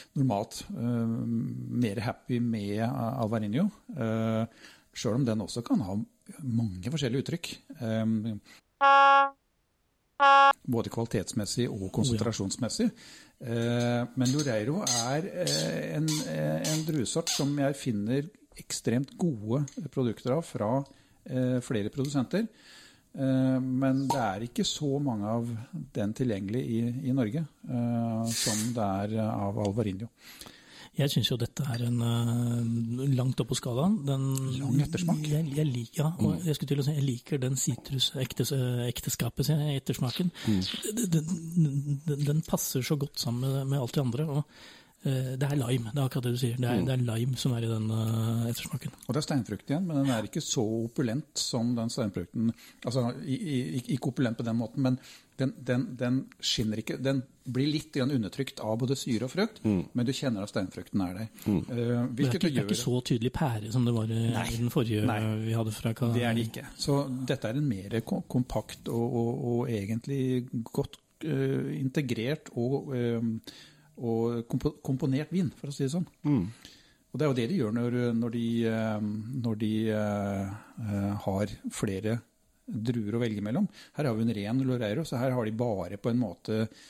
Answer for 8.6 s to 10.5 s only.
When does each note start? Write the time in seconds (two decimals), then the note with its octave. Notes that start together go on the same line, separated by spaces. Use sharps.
8.82 C#4
10.21 C#4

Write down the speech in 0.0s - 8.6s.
normalt uh, mer happy med Alvarinho. Uh, Sjøl om den også kan ha mange forskjellige uttrykk. Um,